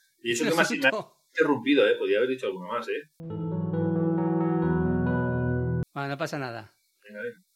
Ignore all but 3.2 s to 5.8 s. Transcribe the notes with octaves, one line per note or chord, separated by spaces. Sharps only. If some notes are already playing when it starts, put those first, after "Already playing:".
Already playing: E3
G#2 A4
F#3
E3 B4
E3
F#3
F#3
E2 B4
B2
B2 B4
E2
E3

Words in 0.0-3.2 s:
Y eso que me Necesito- interrumpido, ¿eh? Podría haber dicho alguno más, ¿eh?